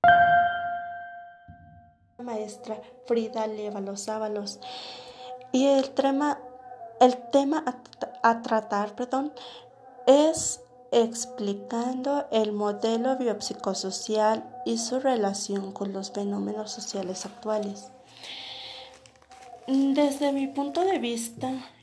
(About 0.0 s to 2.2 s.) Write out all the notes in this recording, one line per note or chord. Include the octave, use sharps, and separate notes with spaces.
F5 G6